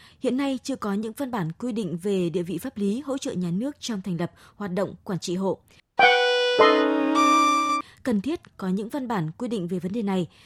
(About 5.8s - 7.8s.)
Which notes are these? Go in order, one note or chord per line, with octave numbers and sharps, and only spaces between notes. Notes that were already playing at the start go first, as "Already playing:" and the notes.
B4 F#5 G5
C#4 D#4 A4 D#5 C6
D6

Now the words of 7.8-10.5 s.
Cần thiết có những văn bản quy định về vấn đề này,